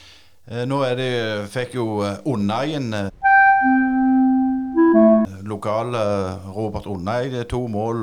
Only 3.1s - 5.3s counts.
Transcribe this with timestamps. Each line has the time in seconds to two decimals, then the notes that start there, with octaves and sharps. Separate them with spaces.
3.24 G5
3.64 C4
4.75 E4
4.94 A3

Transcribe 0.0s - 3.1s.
Nå det, fikk jo Unnaien,